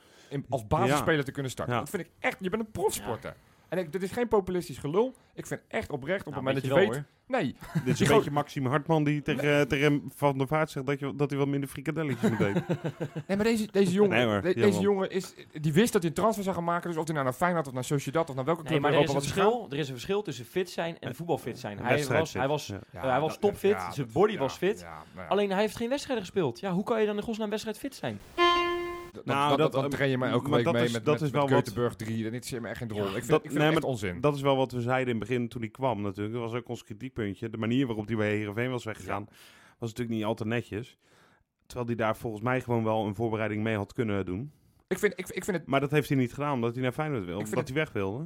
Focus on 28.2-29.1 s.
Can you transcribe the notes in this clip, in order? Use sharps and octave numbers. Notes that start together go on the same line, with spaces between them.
F4